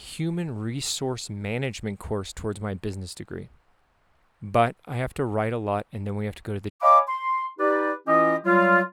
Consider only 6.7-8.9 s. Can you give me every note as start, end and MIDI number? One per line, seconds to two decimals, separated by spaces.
6.82 6.99 73
6.82 6.99 75
6.82 6.99 77
6.82 6.99 80
6.82 6.99 83
6.82 6.99 86
7.08 7.46 84
7.60 7.92 63
7.60 7.92 67
7.60 7.92 71
7.60 7.92 74
8.07 8.36 52
8.07 8.36 61
8.07 8.36 64
8.07 8.36 65
8.07 8.36 67
8.07 8.36 75
8.45 8.81 54
8.45 8.81 55
8.45 8.81 65